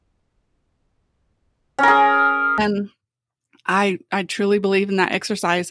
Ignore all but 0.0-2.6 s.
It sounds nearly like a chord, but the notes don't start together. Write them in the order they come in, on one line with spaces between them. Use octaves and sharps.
C#4 A#4 G#4